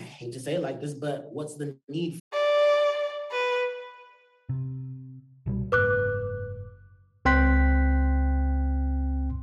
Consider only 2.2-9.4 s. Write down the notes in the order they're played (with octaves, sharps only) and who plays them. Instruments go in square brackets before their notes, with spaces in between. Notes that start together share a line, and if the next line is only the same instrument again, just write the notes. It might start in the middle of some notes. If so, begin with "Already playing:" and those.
[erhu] D5
B4
[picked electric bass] C3
C2 B2 G3
[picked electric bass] F#1 G#2 [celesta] B4 D6 F#6
[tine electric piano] C#2 C4 G5 C6 F#6 B6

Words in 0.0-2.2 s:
hate to say it like this, but what's the need